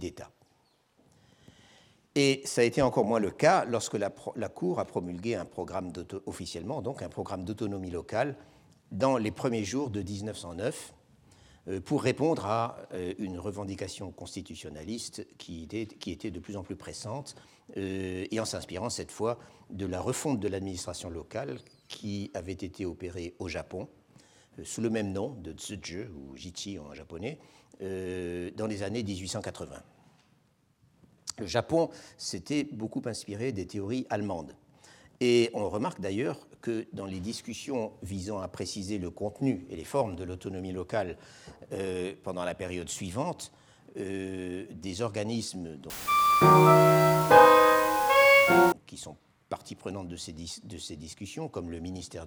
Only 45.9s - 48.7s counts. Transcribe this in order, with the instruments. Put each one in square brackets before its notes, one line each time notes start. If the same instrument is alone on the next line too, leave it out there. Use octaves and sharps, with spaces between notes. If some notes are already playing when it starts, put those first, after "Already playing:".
[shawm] D6
[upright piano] D#3 F#3 [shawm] D6
[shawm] E5
[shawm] D#4 [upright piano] B4 C5 G#5
[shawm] C#5
[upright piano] F3 F#3 F#4 [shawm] F5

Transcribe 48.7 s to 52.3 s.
qui sont partie prenante de ces, discussions, comme le ministère